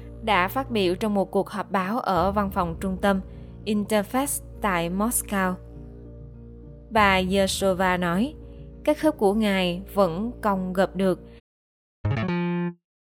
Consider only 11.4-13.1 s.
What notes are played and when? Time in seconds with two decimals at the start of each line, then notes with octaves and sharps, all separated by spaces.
12.05 G#2
12.11 C#3
12.17 A2
12.22 F#3
12.28 F3